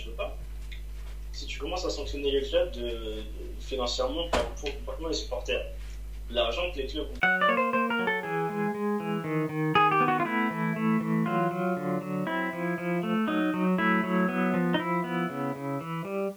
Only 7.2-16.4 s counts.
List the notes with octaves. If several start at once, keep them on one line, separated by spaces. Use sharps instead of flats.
F#3 F#5
D5
A#3 C#5
C5
A#3 C5
A#4
F#3
A4
E3 G#4
G#3
G#3
E3
D#3
D#3
D#3 G#4
G4
B3
F#4
F4
A3 E4
E3
A3
E3
F#3 F4
F#3
D3
F#3
C4 E4
F3
F3
A3
F#3 D#4
F#3
A3 E4
F#3
B3
F3
D#4
F3 E4
B3
C#3
C#3
E3
G3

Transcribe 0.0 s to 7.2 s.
peux pas. Si tu commences à sanctionner les clubs de, de, financièrement pour, pour les supporters, l'argent que les clubs ont